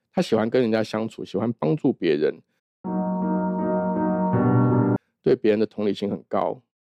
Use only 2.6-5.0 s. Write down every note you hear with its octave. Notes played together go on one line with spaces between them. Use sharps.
F#3 A#3 D#4
F#3 A#3 D#4
F#3 A#3 D#4
F#3 A#3 D#4
B2 G3 A#3 D4
B2 G3 A#3 D4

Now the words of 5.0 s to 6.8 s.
对别人的同理心很高。